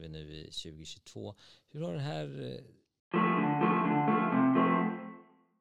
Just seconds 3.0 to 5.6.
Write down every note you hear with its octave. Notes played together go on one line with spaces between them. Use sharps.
F3 A3
D3
F3 A3
D3
F3 A3
C3
F3 A3 C4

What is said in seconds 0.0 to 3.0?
vi nu i 2022. Hur har den här eh,